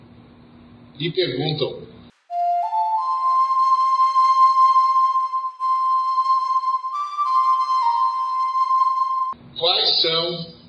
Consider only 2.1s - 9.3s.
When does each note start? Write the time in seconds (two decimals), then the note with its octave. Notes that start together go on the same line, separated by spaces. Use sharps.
2.30 F5
2.63 A5
2.97 C6
5.60 C6
6.93 D6
7.25 C6
7.59 C6
7.82 A#5
7.91 C6